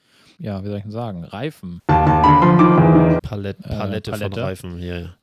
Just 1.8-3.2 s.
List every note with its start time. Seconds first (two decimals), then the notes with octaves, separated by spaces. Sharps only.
1.89 D#2 A5
2.06 D#2 A5
2.24 D3 B5
2.42 F3 C6
2.59 D#3 D6
2.78 E2
2.95 D#3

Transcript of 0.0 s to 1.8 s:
ja, wie soll ich denn sagen, Reifen.